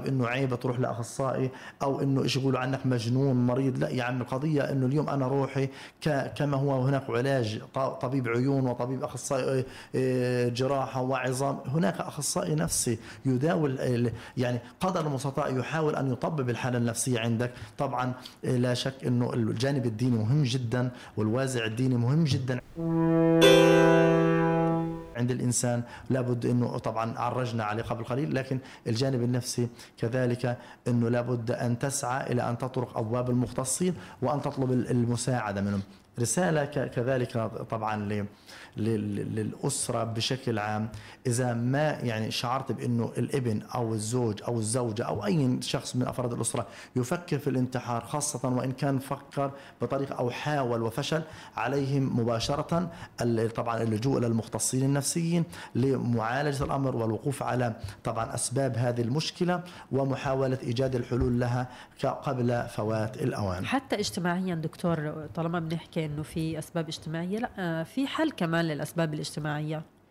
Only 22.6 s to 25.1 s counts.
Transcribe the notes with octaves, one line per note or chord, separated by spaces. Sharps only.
E3
G4 B4 C5